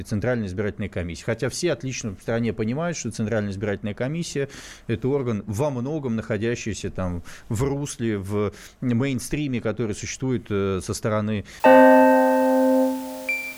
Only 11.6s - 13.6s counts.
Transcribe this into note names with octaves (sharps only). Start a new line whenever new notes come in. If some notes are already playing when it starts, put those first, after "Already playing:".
C4 C5 D#5 A5
D7